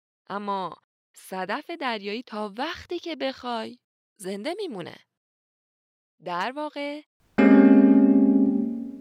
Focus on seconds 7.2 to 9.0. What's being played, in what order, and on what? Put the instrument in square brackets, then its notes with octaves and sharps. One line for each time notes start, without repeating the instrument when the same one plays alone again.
[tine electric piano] G#3 A#3 C4 C#4 G4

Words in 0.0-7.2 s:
اما صدف دریایی تا وقتی که بخوای زنده میمونه. در واقع